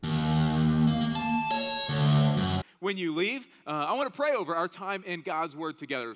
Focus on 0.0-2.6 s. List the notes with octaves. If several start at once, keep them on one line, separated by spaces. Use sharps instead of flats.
D#2
A#3
A5
C#5
D2
F#2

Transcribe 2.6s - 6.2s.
when you leave. Uh, I want to pray over our time in God's Word together.